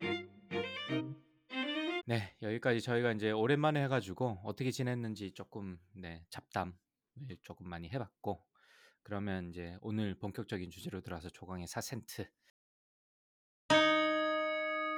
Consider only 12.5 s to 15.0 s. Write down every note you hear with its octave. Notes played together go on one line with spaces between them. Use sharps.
D#4 D#6 G#6 C#7